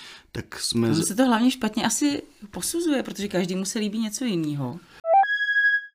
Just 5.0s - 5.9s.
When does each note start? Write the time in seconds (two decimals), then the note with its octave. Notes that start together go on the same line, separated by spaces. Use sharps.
5.04 E5
5.14 G5
5.23 G#6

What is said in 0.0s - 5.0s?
Tak jsme... To se to hlavně špatně asi posuzuje, protože každý mu se líbí něco jiného.